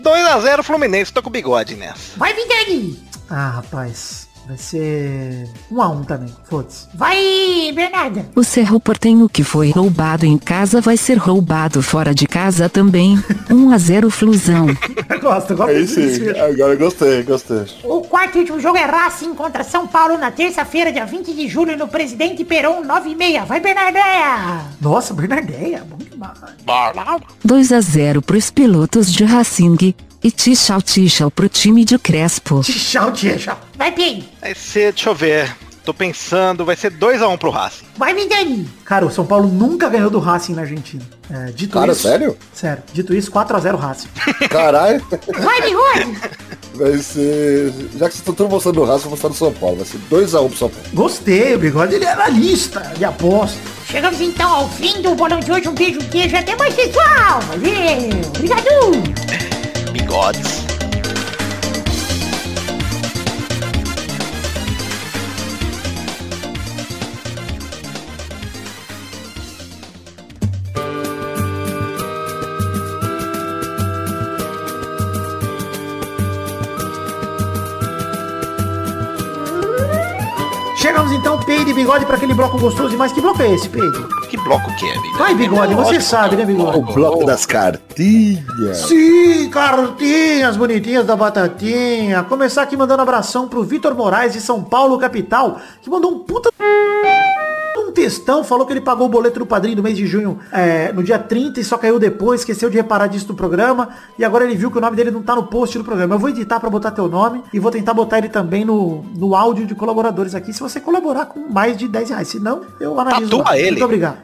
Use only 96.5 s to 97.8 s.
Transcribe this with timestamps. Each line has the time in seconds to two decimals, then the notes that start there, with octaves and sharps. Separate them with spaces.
96.61 G#4
97.04 G5
97.37 D#5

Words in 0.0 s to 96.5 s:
2x0 Fluminense, tô com o bigode nessa. Vai, Vidani. Ah, rapaz. Vai ser 1 a 1 também. Foda-se. Vai, Bernardo. O Cerro Portenho que foi roubado em casa vai ser roubado fora de casa também. 1 a 0 Flusão. gosto, gosto Aí disso. sim, agora eu gostei, gostei. O quarto e último jogo é Racing contra São Paulo na terça-feira, dia 20 de julho, no Presidente Peron 96. Vai, Bernardeia. Nossa, Bernardeia. 2 a 0 pros pilotos de Racing. E tchau tchau pro time de Crespo. Tchau, tchau. Vai, Pim. Vai ser, deixa eu ver. Tô pensando, vai ser 2x1 pro Racing. Vai, Vidani. Cara, o São Paulo nunca ganhou do Racing na Argentina. É, dito Cara, isso, sério? Sério. Dito isso, 4x0 Racing. Caralho. Vai, Bigode. Vai ser. Já que vocês estão todos mostrando o Racing, eu vou mostrar no São Paulo. Vai ser 2x1 pro São Paulo. Gostei, o bigode ele é analista de aposta. Chegamos então ao fim do bolão de hoje. Um beijo, um queijo. Até mais, pessoal. Valeu. Obrigado. Bigodes. Então, Peide e Bigode, para aquele bloco gostoso demais. Que bloco é esse, Peide? Que bloco que é, Bigode? Vai, Bigode, você Lógico, sabe, né, Bigode? O bloco das cartinhas. Sim, cartinhas bonitinhas da batatinha. Começar aqui mandando abração pro Vitor Moraes de São Paulo, capital, que mandou um puta